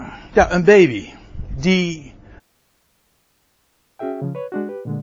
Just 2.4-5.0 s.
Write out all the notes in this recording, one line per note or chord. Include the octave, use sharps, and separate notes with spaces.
C#4 F#4 G#4 E5 G5
C#3 F3
B4 C#5
G#3 D4 F#4
G4 B4
A#2 D3 G#3